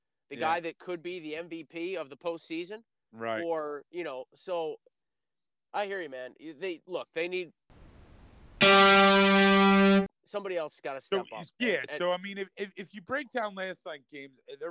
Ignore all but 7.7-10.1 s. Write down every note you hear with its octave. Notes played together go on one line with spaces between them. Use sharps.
G3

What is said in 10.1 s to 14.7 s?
somebody else got to step so, up. Yeah. And, so I mean, if, if, if you break down last night games, eh, there